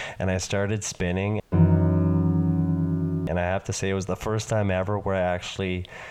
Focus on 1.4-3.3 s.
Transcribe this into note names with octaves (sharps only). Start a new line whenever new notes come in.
F#2 D#3 E3